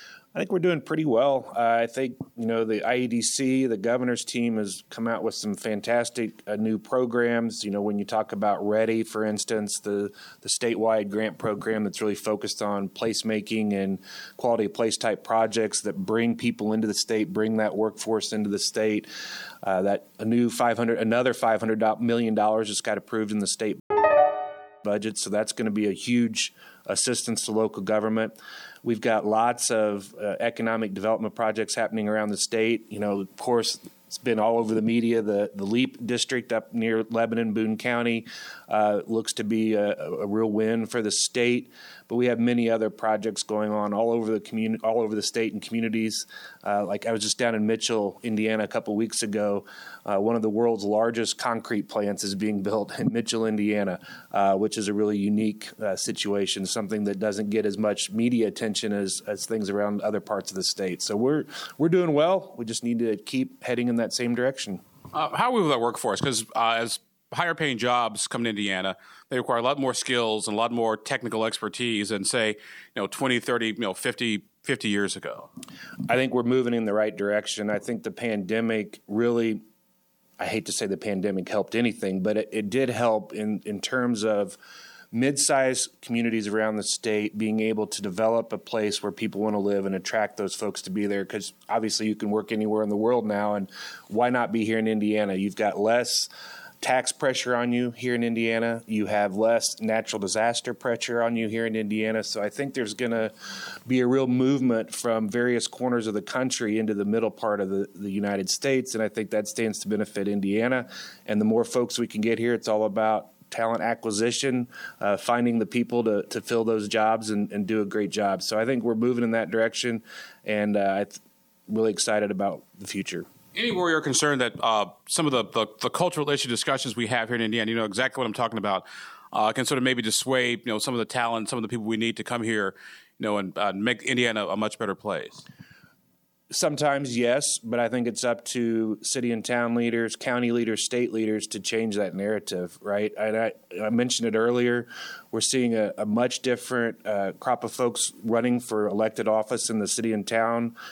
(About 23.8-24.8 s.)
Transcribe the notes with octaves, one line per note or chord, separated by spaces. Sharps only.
G#4
A5
D#5
D5
F#5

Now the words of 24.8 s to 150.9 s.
budget, so that's going to be a huge assistance to local government. We've got lots of uh, economic development projects happening around the state. You know, of course, it's been all over the media. The the LEAP district up near Lebanon, Boone County, uh, looks to be a, a, real win for the state. But we have many other projects going on all over the community, all over the state and communities. Uh, like I was just down in Mitchell, Indiana, a couple weeks ago. Uh, one of the world's largest concrete plants is being built in Mitchell, Indiana, uh, which is a really unique uh, situation. Something that doesn't get as much media attention as as things around other parts of the state. So we're we're doing well. We just need to keep heading in that same direction. Uh, how are we with that workforce? Because uh, as higher paying jobs come to Indiana, they require a lot more skills and a lot more technical expertise than say, you know, 20, 30, you know, 50, 50 years ago. I think we're moving in the right direction. I think the pandemic really I hate to say the pandemic helped anything, but it, it did help in, in terms of mid-sized communities around the state being able to develop a place where people want to live and attract those folks to be there because obviously you can work anywhere in the world now and why not be here in indiana you've got less tax pressure on you here in Indiana. You have less natural disaster pressure on you here in Indiana. So I think there's going to be a real movement from various corners of the country into the middle part of the, the United States. And I think that stands to benefit Indiana. And the more folks we can get here, it's all about talent acquisition, uh, finding the people to, to fill those jobs and, and, do a great job. So I think we're moving in that direction. And uh, I'm really excited about the future any worry or concern that uh, some of the, the, the, cultural issue discussions we have here in Indiana, you know exactly what I'm talking about, uh, can sort of maybe dissuade you know some of the talent, some of the people we need to come here, you know, and uh, make Indiana a much better place. Sometimes, yes, but I think it's up to city and town leaders, county leaders, state leaders to change that narrative, right? And I, I mentioned it earlier. We're seeing a, a much different uh, crop of folks running for elected office in the city and town